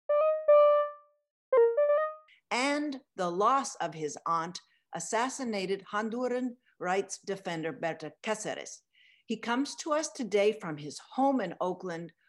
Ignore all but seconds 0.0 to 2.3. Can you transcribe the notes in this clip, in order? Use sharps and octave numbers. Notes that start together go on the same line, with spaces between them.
D5
D#5
D5
C5
A#4
D5
D5
D#5